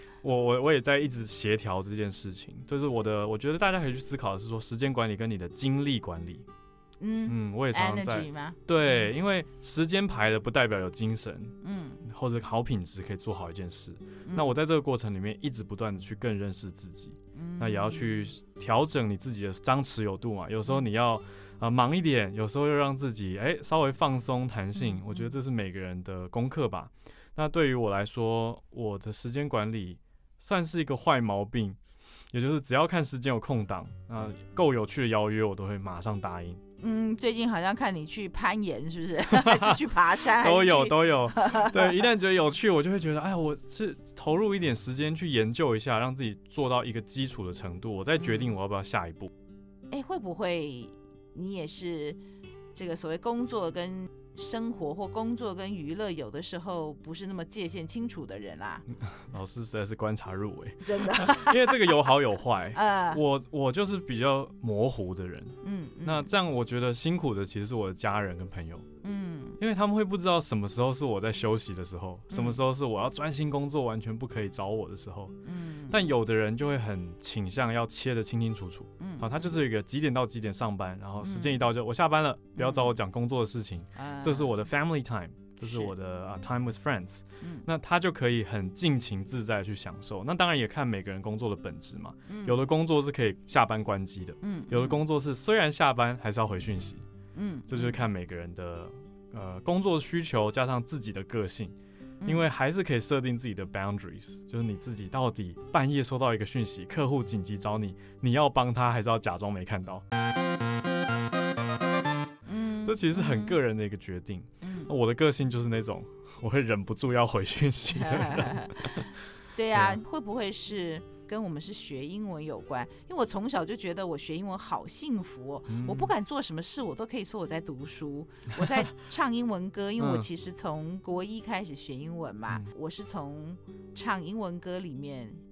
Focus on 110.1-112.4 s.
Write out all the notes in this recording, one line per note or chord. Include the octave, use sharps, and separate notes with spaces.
A#2 G5
F3 C4
A#2
F3 C4
G5
A#2 F5
F3 C4 D#5
A#2 D5
D#5
F3 C4 D#5
D5
D3 A5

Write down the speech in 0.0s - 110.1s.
我我我也在一直协调这件事情。就是我的，我觉得大家可以去思考的是说，时间管理跟你的精力管理。嗯嗯，我也常常在。对，因为时间排了不代表有精神，嗯，或者好品质可以做好一件事。嗯、那我在这个过程里面一直不断的去更认识自己，嗯、那也要去调整你自己的张弛有度嘛。有时候你要啊、呃、忙一点，有时候又让自己哎稍微放松弹性。嗯、我觉得这是每个人的功课吧。那对于我来说，我的时间管理算是一个坏毛病，也就是只要看时间有空档啊，够有趣的邀约，我都会马上答应。嗯，最近好像看你去攀岩，是不是？还是去爬山？都有都有。对，一旦觉得有趣，我就会觉得，哎，我是投入一点时间去研究一下，让自己做到一个基础的程度，我再决定我要不要下一步。哎、嗯，会不会你也是这个所谓工作跟？生活或工作跟娱乐，有的时候不是那么界限清楚的人啦。老师实在是观察入微，真的，因为这个有好有坏。呃，我我就是比较模糊的人。嗯，那这样我觉得辛苦的其实是我的家人跟朋友。嗯，因为他们会不知道什么时候是我在休息的时候，什么时候是我要专心工作，完全不可以找我的时候。嗯，但有的人就会很倾向要切得清清楚楚。嗯，好，他就是一个几点到几点上班，然后时间一到就我下班了，不要找我讲工作的事情。这是我的 family time，这是我的啊 time with friends。嗯，那他就可以很尽情自在去享受。那当然也看每个人工作的本质嘛。有的工作是可以下班关机的。嗯，有的工作是虽然下班还是要回讯息。嗯，这就是看每个人的呃工作需求加上自己的个性，因为还是可以设定自己的 boundaries，就是你自己到底半夜收到一个讯息，客户紧急找你，你要帮他还是要假装没看到？